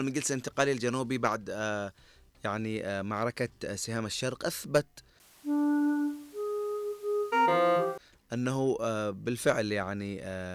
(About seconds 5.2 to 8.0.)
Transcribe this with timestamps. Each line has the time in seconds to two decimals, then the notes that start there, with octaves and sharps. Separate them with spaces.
5.45 D4
6.34 G#4
7.01 G#4
7.32 C4 A#4
7.48 E3 F3
7.78 G4